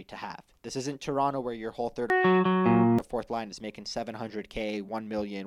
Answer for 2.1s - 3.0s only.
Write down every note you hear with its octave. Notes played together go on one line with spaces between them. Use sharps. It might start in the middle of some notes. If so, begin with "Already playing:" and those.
Already playing: F#4
F#3
F#3
A#2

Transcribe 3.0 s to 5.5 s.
or fourth line is making 700K, 1 million,